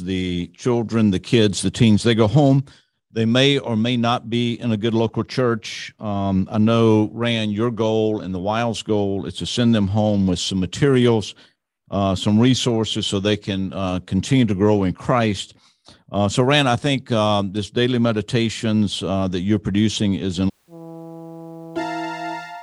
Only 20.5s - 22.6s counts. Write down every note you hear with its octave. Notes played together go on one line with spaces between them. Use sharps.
E3
E4 F5 A5 A#5